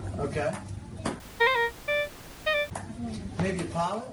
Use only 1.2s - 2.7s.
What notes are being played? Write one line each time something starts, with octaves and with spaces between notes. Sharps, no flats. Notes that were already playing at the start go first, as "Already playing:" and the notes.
A#4
C5
A#4
D5
D#5
D5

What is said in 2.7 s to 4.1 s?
Maybe a pilot?